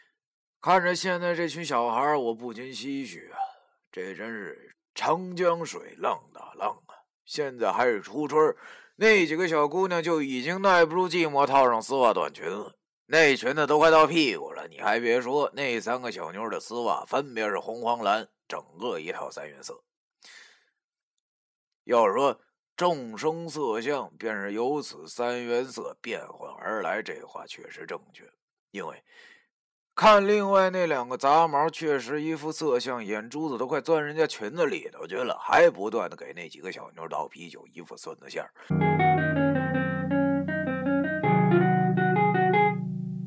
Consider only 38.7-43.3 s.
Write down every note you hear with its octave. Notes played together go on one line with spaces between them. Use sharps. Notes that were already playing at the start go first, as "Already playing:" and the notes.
Already playing: F#2 D#3 F#3 A#3
G#4
F#4
D#4
C#4
C4
C4
C#4
D#4
C4
C#4
D#4
C3 D#3 F#3 G#4
F4
F#4
F#4
G#4
F#4
G#4